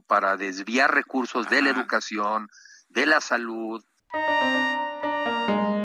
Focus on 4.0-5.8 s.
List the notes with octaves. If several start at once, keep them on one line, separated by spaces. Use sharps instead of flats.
D#4 A#5
D4
C4
D4
D4 A#5
A#3
G#3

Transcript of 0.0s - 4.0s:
para desviar recursos de la educación, de la salud,